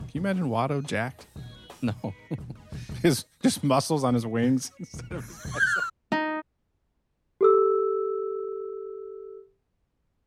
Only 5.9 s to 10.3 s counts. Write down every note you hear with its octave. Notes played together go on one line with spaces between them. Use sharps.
D#4
G4 A4 E6